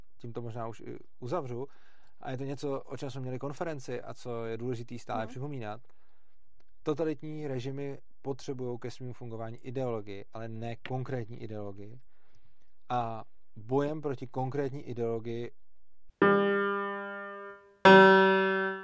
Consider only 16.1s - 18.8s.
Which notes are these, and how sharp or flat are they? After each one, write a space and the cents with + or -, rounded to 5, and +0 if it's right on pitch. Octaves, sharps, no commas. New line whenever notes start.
G3 +35
G3 -40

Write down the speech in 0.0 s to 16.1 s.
tím to možná už uzavřu, a je to něco, o čem jsme měli konferenci a co je důležité stále hmm. připomínat, totalitní režimy potřebují ke svému fungování ideologii, ale ne konkrétní ideologii. A bojem proti konkrétní ideologii